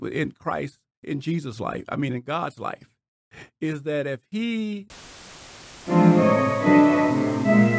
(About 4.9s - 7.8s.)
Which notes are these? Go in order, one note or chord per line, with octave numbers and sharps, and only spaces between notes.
E3 F3 G#3 C4 D4 F4
A2 C3 C#5 D#5
D3 F#3 D4 B4 D#5 E5
A2 C3
A#2 G#3 E5